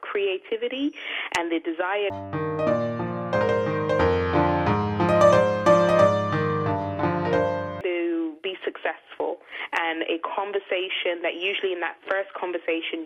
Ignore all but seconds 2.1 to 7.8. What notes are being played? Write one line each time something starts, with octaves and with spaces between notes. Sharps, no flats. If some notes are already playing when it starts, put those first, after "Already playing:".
Already playing: G2
D#3
D#5
A#2 D5
F3
G#2 C5
A#4
C5
D#3
C5
F2 A#4
D3 F3
G#2
F3
D#5
D5
G#2 C5
F3 D5
D#5
G#2 D5
D#3
G2
D3 F3
A#4
G2 C5